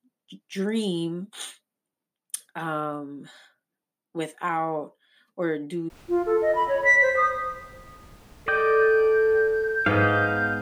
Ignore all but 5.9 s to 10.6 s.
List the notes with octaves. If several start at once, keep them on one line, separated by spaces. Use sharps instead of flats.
F4
A4
D#5
B5
C#5
B6
C5
D#6
A4 D5 D#5 G5 G6
G#2 B3 D#5 F5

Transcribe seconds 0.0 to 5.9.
dream um, without or do